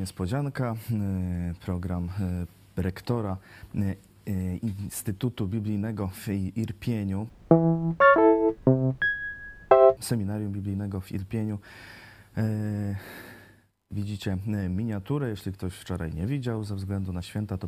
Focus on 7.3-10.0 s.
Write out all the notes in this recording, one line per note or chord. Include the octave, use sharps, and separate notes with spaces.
E3
C#5 C#6 F6 A6
E4 A4
C3
G#6
G4 C5 E5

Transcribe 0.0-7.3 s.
niespodzianka, e, program e, rektora e, e, Instytutu Biblijnego w Irpieniu,